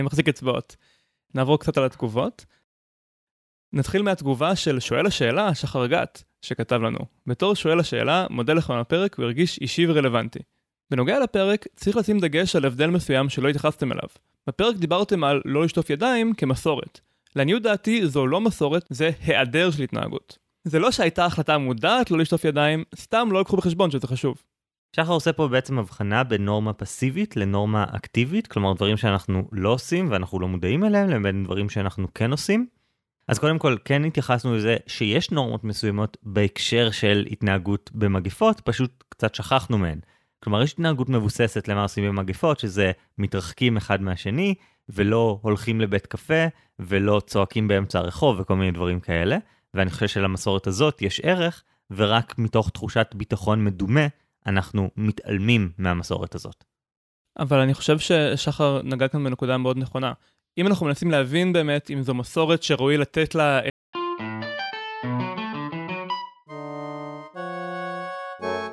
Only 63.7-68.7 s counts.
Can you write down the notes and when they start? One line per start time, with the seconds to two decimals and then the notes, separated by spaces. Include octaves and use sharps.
63.95 F4
64.19 A2
64.42 D5
64.59 G5
64.73 A4
65.03 B2
65.20 F#3
65.38 A3
65.54 D3
65.72 E3
65.89 F#3
66.10 B5
66.49 D3 D#4 C6
67.36 F3 C#5 F#5
68.42 F#2 A3 G#5 C#6